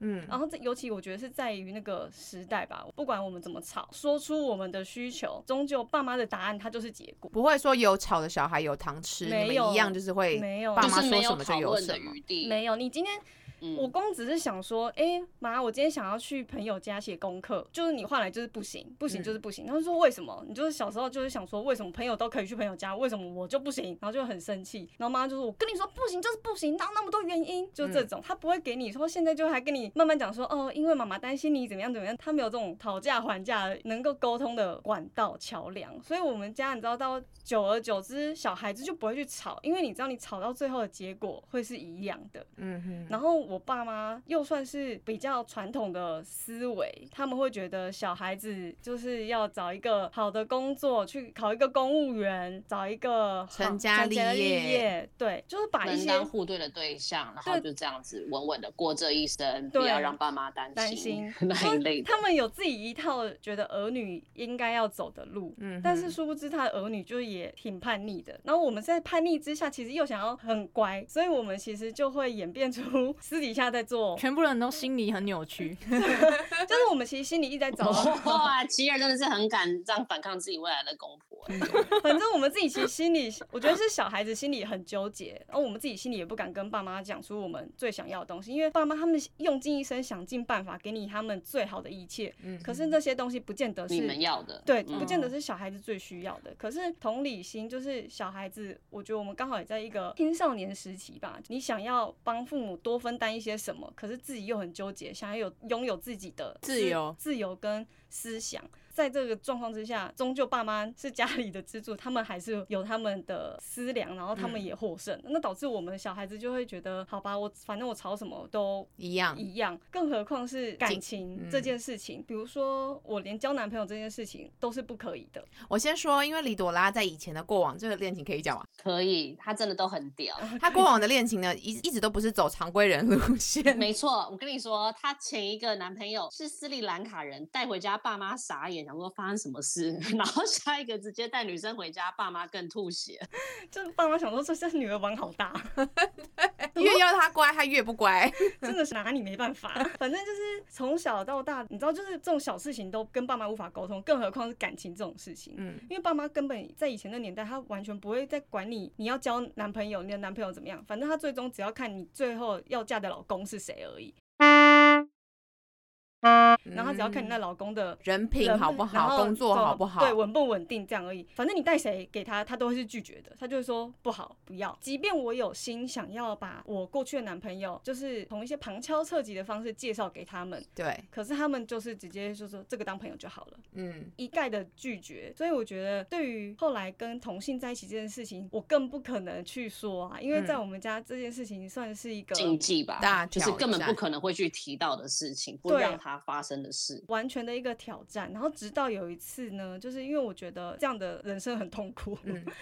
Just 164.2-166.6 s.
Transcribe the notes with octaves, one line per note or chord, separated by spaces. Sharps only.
D4
A#3